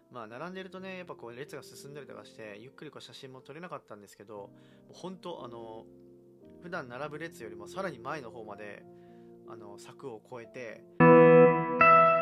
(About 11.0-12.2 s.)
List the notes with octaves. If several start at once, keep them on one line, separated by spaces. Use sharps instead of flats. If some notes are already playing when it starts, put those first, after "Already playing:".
Already playing: E3 B3
E5